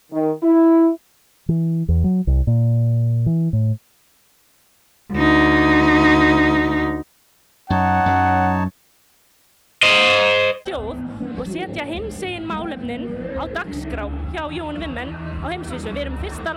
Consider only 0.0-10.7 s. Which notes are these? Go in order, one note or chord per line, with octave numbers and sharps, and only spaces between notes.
D#3
E4
E3
E2
F#3
C2
A#2
E3
A2
D2 D#4
F#2 D#4 C#5 F#5 A5
F#2 F#3
C5 D#5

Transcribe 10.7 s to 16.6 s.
sjóð og setja hins einn málefnin á dagskrá hjá UN Women á heimsvísu. Við erum fyrsta